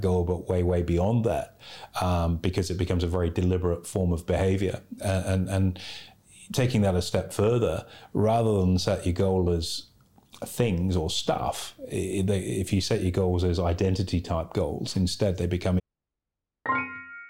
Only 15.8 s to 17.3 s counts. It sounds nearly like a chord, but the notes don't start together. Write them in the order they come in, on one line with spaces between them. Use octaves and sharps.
A#6 C6 F6 C#7 D#7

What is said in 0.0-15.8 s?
goal, but way, way beyond that, um, because it becomes a very deliberate form of behavior. And, and, and taking that a step further, rather than set your goal as things or stuff, if you set your goals as identity type goals, instead they become